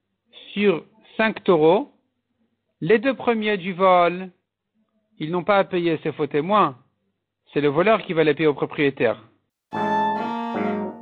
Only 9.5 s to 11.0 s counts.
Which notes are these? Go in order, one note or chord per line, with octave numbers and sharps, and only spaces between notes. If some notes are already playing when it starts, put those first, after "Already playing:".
A1 A2 G#3 A5
A#3
G#2 F#3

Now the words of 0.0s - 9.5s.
sur cinq taureaux les deux premiers du vol. Ils n'ont pas à payer ces faux témoins. C'est le voleur qui va les payer au propriétaire.